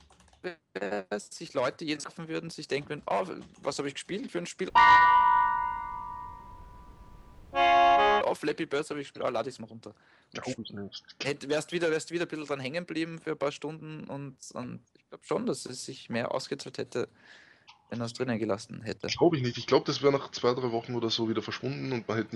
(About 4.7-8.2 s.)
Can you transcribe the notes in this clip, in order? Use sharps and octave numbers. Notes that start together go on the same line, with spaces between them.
A#5 B5 D6 F#6 A#6 C7
C#4 F4
G#3 C#4